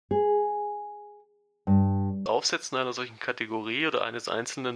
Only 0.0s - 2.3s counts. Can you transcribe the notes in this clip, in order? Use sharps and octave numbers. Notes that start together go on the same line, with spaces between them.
G#4
G2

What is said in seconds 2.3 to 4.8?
Aufsetzen einer solchen Kategorie oder eines einzelnen